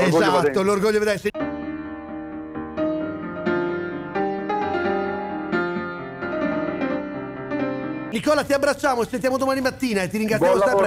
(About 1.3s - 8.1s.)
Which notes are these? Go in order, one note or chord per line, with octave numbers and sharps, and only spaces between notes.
D#4
D#2 D4
D#3
D#3
D#3
D#3
D#2
D#3 F3 D#4
G2
F3
D#4
D3 F3 F4
G2
D3
D#3 G3 G4
D#3
G#4
F2 G4
F4
F2 G3 G4
F2
D#3
F3 F4
F3
C3
C2 F4
D#4
F3 D4
D#3 D#4
C2
C4
C2 D4
C3
C3
D4
C3 C4
D#3